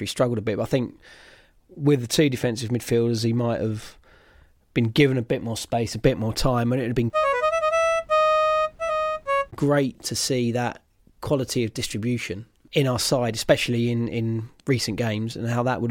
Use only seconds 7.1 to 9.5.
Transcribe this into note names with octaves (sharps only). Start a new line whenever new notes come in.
D#5
C#5
B4
D#5
E5
D#5
E5
D#5
E5
D#5
C#5